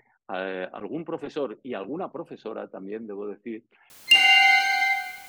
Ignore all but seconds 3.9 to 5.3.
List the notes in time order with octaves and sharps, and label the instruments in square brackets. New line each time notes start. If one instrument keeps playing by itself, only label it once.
[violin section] F#5 G5 C7 [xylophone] F7